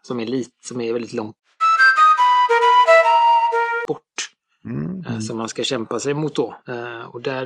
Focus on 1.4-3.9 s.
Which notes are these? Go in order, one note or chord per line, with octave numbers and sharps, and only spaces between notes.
E6
G6
D#6
B5
A#4
B5
E5
A#5
A#4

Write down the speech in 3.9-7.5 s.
bort. Mm. eh, Som man ska kämpa sig mot då. Och där